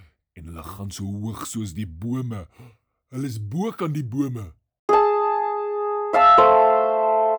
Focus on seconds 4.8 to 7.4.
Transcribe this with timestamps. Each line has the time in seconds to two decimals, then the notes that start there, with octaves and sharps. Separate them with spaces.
4.89 G#4 A5
6.13 E5 F5 A5 E6
6.38 A3 C5